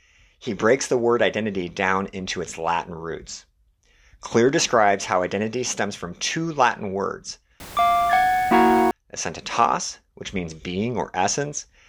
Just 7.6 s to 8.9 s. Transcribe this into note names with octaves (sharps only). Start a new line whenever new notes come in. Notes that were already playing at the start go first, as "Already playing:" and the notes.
F5 D6
F#5 G#6 A6
A#3 E4 F#4 F#5 A#5 G#6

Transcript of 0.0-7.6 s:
he breaks the word identity down into its Latin roots. Clear describes how identity stems from two Latin words,